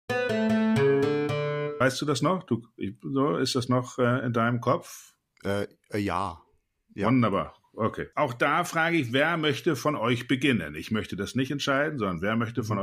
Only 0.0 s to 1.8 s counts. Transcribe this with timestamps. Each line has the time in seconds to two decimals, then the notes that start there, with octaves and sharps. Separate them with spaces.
0.10 B3
0.29 A3
0.50 A3
0.76 C#3
1.03 D3
1.29 D3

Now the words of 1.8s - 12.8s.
weißt du das noch? Du, so, ist das noch äh, in deinem Kopf? Äh, äh, ja. ja. Wunderbar. Okay. Auch da frage ich, wer möchte von euch beginnen? Ich möchte das nicht entscheiden, sondern wer möchte von mhm.